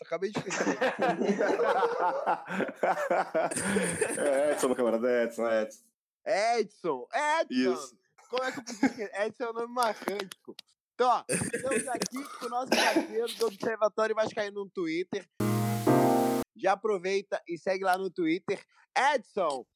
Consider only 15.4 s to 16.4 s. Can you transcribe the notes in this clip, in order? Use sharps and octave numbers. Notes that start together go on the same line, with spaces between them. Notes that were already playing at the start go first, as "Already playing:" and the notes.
Already playing: A#2 G#3 D#4 G#4
C3 F3 A#3 D#4 G4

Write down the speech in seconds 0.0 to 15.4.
Acabei de esquecer. é Edson, meu camarada. É Edson, é Edson. Edson, Edson. Isso. Como é que eu podia Edson é o um nome marcante, Então, ó, estamos aqui com o nosso parceiro do Observatório Vascaíno no Twitter.